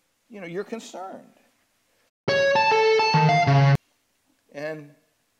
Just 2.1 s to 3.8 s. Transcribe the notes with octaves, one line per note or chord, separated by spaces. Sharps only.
C#5
A5
A4
A5
D#3
F5
C#3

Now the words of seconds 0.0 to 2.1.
you know, you're concerned.